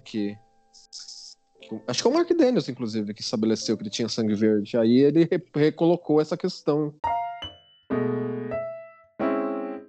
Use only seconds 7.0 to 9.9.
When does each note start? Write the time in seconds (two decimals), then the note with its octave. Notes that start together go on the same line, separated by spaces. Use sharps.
7.04 F5 A#5
7.42 F#7
7.90 B2 G#3 A3
8.51 E5
9.19 G#3 C4 C#4 E4